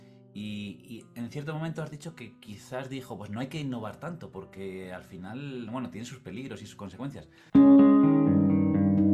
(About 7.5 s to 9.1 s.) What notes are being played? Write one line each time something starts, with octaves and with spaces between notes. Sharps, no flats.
G#3 C#4
G#3
D#3
G2
D#3
G2
D#4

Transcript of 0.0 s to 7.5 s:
Y, en cierto momento has dicho que quizás dijo, pues no hay que innovar tanto, porque al final, bueno, tiene sus peligros y sus consecuencias.